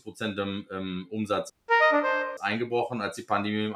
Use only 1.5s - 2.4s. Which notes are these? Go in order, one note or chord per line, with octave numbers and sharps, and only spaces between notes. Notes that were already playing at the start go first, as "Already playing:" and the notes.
A#4
D#5
D4
C5